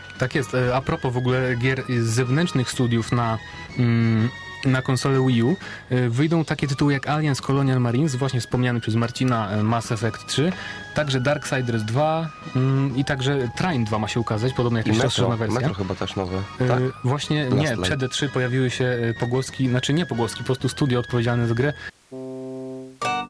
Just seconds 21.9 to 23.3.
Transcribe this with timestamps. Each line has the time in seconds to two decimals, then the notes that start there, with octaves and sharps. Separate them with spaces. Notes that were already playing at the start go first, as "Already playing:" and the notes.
22.12 C3
23.02 G1 A#4 F#5 D6 E7